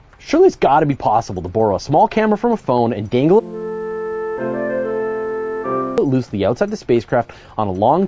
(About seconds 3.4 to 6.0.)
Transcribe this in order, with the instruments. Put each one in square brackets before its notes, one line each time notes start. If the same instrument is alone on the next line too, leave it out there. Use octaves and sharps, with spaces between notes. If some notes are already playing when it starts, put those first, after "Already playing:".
Already playing: [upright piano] F3 A3 F4
[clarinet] A4
[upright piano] C3 A3 F4 [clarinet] C5
[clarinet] D5
C5
A4
[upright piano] C3 G3 C4 F4 [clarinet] G4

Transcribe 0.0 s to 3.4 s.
Surely it's got to be possible to borrow a small camera from a phone and dangle